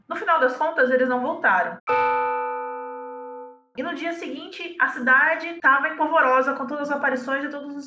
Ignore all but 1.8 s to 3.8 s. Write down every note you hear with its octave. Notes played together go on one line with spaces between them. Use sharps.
C4 B4 A5 D#6 E6 D7